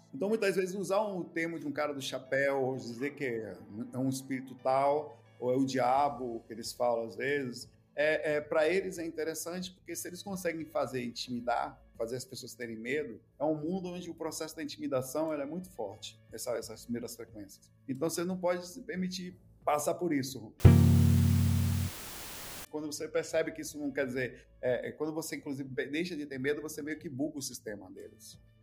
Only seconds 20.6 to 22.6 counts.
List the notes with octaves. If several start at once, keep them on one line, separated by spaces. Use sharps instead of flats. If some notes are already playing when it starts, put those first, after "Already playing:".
F#2 C3 E3 A#3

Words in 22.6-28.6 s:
Quando você percebe que isso não quer dizer, é, é, quando você inclusive deixa de ter medo, você meio que buga o sistema deles.